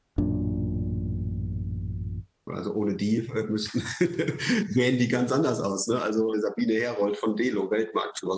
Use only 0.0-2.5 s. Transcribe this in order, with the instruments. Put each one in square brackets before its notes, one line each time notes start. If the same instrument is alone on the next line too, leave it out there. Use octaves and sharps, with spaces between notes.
[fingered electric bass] A1 F#2 A#2 D4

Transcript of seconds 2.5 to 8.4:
Also ohne die äh, müssten sehen die ganz anders aus. Ne? Also Sabine Herold von Delo, Weltmarktführer.